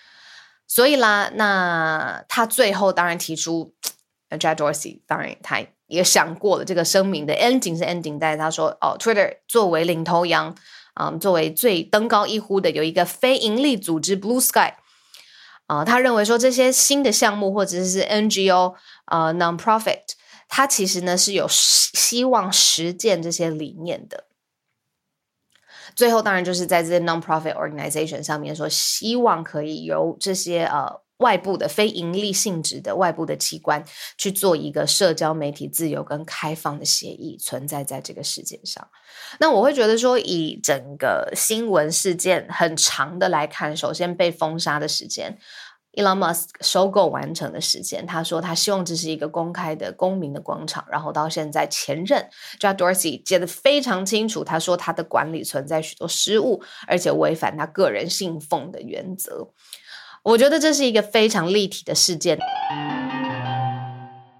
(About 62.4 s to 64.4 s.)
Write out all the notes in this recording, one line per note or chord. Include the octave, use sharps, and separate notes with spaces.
F#5
G5
G#5
A5
D3 A#5
C4 A5
C4 A#5
A#5
B2 A5
G5